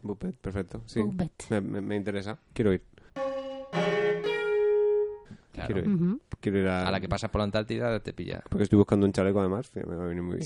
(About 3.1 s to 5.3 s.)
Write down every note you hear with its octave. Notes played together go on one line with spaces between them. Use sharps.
C4
C#3 E3 G3
G#4 A#4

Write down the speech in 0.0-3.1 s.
Bupet, perfecto. Sí. Bupet. Me, me- me interesa. Quiero ir.